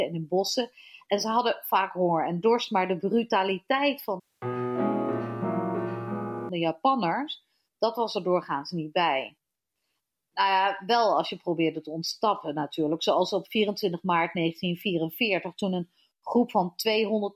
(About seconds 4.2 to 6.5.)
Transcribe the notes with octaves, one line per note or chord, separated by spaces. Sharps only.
B2
G#3 C#4 E4
A#2
F#3 A#3 E4
A#2
G#3 B3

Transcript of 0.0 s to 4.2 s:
en in bossen. En ze hadden vaak honger en dorst, maar de brutaliteit van